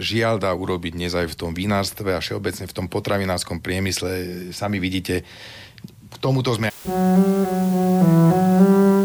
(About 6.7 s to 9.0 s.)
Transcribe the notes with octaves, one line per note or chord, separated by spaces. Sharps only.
F#3
G3
F#3
F#3
E3
F#3
G3